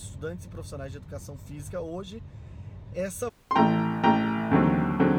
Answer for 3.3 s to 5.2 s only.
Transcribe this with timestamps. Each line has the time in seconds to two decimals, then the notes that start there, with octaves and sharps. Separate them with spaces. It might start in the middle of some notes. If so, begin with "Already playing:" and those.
3.51 C6
3.55 A1 A2 A3 G5 A#5
4.04 A1 A2 A3 G5 A#5
4.51 D#2 D3 F#3 C4
5.00 D3 F#3 C4